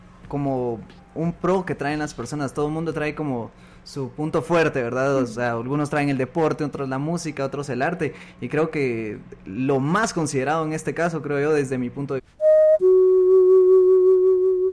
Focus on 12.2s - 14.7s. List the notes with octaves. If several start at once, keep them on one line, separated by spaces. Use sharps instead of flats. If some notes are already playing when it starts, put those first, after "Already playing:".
D#5
F#4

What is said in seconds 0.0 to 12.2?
como un pro que traen las personas. Todo el mundo trae como su punto fuerte, ¿verdad? O sea, algunos traen el deporte, otros la música, otros el arte. Y creo que lo más considerado en este caso, creo yo, desde mi punto de